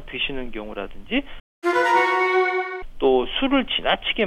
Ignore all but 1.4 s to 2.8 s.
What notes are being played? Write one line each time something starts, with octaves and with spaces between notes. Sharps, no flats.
F4
B4
A#5
F#4